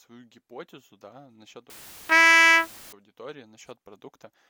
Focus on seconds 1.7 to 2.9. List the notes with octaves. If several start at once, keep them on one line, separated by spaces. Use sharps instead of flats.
E4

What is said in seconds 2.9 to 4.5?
аудитории, насчет продукта